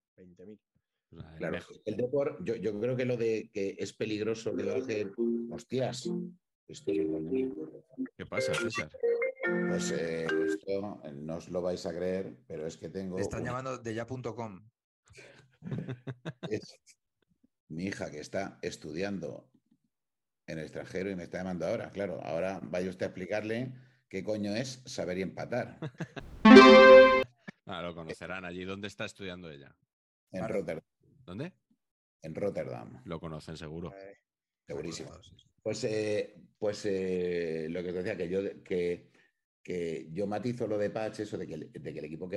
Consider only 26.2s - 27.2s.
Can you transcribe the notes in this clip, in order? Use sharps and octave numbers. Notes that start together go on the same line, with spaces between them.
A3
C4
G4
C5